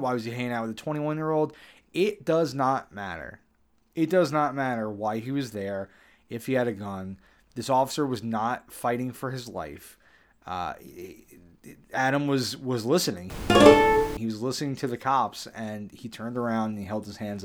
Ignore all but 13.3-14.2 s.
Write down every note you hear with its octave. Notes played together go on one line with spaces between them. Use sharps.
F4
C#5
D4
A4